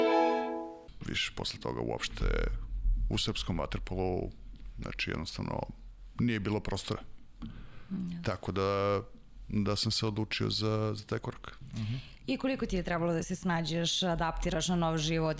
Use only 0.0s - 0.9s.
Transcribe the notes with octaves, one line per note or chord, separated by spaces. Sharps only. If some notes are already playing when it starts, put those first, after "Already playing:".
Already playing: B3 E4 A4
G#5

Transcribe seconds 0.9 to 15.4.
više posle toga uopšte u srpskom vaterpolu, znači jednostavno nije bilo prostora. Mm. Tako da da sam se odlučio za, za taj korak. Uh -huh. I koliko ti je trebalo da se snađeš, adaptiraš na nov život?